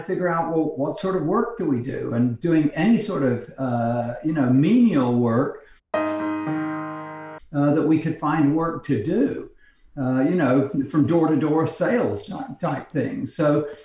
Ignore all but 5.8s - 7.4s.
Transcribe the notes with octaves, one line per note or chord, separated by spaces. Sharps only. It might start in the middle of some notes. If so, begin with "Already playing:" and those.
G#2 D#5
G#2
D#3